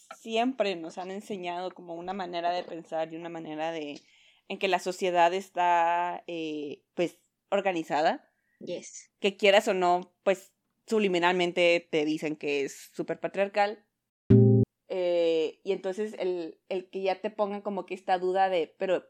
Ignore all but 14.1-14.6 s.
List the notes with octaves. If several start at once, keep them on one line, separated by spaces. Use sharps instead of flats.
A#2 G#3 C4 G4